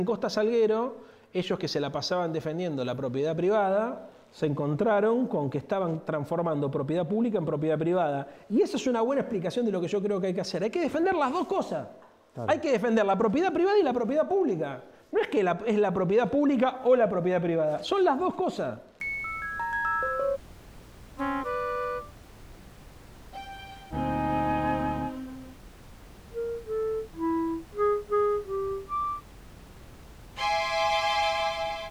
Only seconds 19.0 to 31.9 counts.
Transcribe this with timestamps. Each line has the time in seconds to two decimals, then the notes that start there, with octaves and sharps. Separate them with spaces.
19.01 C#7
19.24 E6
19.42 G#6
19.60 A#5
19.73 G#6
19.85 E6
20.03 C5
20.19 C#5
21.19 C4 C#4
21.45 B4 D5
23.33 G5
23.93 D2 A#2 C4 D#4 G#5
26.33 A#4
26.65 A4
27.16 E4
27.75 G#4
28.10 G#4
28.43 G4
28.88 D6
30.38 E5 G#5 C6 D6